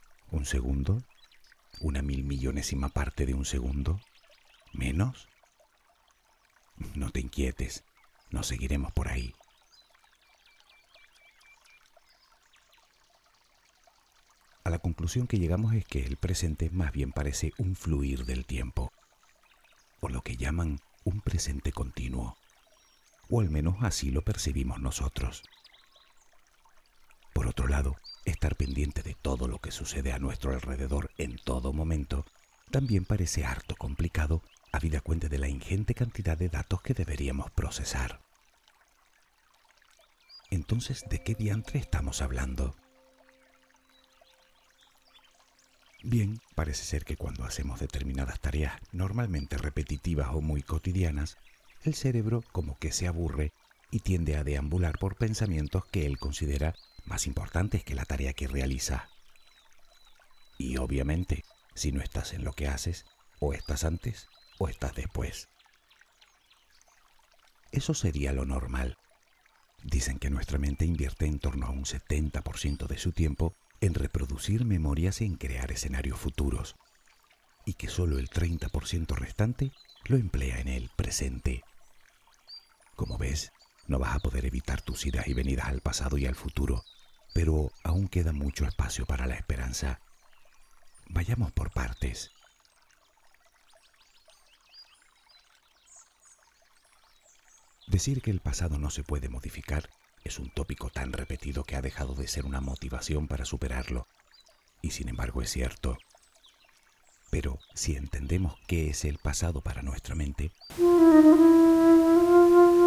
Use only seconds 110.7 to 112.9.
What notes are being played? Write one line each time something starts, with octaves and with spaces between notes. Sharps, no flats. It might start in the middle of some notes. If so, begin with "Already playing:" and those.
F4
E4
D#4
D#4
F4
E4
F4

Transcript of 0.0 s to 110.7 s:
¿Un segundo? ¿Una mil millonésima parte de un segundo? ¿Menos? No te inquietes, nos seguiremos por ahí. La conclusión que llegamos es que el presente más bien parece un fluir del tiempo, o lo que llaman un presente continuo, o al menos así lo percibimos nosotros. Por otro lado, estar pendiente de todo lo que sucede a nuestro alrededor en todo momento también parece harto complicado habida cuenta de la ingente cantidad de datos que deberíamos procesar. Entonces, ¿de qué diantre estamos hablando? Bien, parece ser que cuando hacemos determinadas tareas normalmente repetitivas o muy cotidianas, el cerebro como que se aburre y tiende a deambular por pensamientos que él considera más importantes que la tarea que realiza. Y obviamente, si no estás en lo que haces, o estás antes o estás después. Eso sería lo normal. Dicen que nuestra mente invierte en torno a un 70% de su tiempo en reproducir memorias y en crear escenarios futuros, y que solo el 30% restante lo emplea en el presente. Como ves, no vas a poder evitar tus idas y venidas al pasado y al futuro, pero aún queda mucho espacio para la esperanza. Vayamos por partes. Decir que el pasado no se puede modificar es un tópico tan repetido que ha dejado de ser una motivación para superarlo. Y sin embargo es cierto. Pero si entendemos qué es el pasado para nuestra mente,